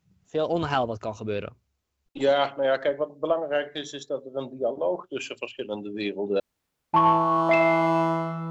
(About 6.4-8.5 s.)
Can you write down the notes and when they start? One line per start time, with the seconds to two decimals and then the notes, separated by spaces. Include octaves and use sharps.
6.94 E3 A5 C#6
7.49 E5 C7 E7